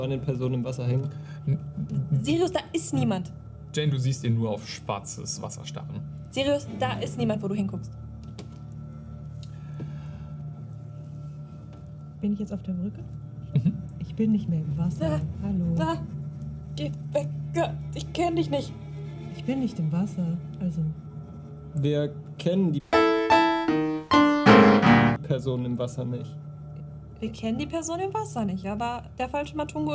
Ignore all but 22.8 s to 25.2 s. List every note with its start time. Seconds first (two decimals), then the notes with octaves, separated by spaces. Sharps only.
22.93 E4 A4
23.30 E4 A5
23.68 D#3
24.11 D4 C6
24.46 C#2 G#2 C#3 A3 A#3 C4
24.82 D2 G2 A#2